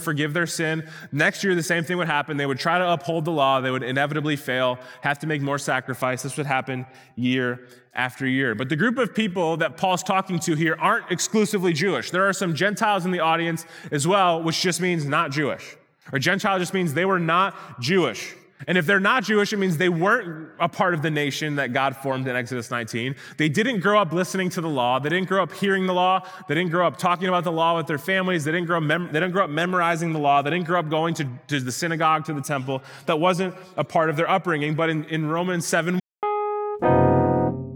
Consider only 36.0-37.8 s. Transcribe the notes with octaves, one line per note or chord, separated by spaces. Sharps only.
G#4
F#1 C3 F3 B3 D#4